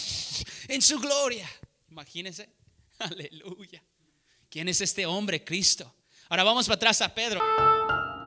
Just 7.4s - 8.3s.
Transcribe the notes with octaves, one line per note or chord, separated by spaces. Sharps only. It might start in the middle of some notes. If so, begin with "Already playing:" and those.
Already playing: A4 D#6
E6
F6